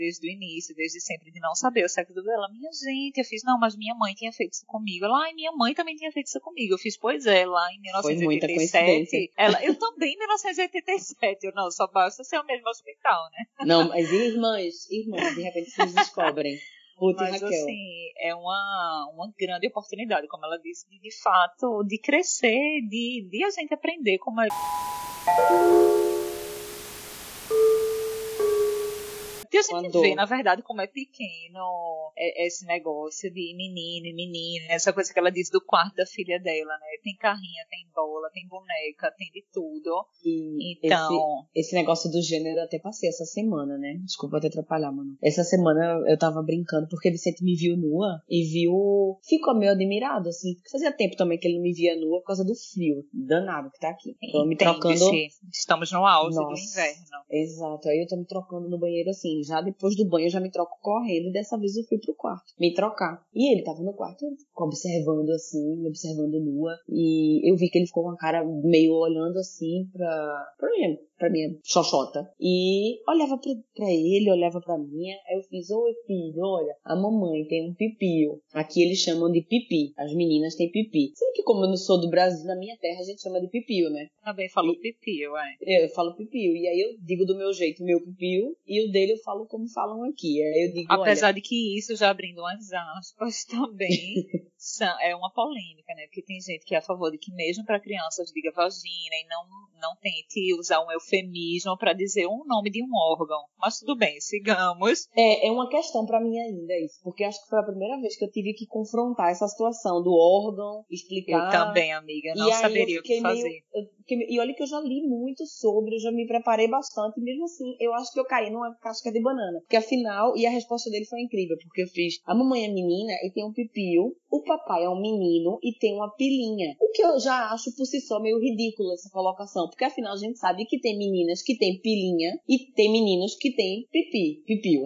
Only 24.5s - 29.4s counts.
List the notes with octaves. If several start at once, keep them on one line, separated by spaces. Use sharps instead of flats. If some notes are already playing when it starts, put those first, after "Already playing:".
Already playing: G#5 B5
F5 A5
B4 D5
F4
G#4
G#4
A4
G#4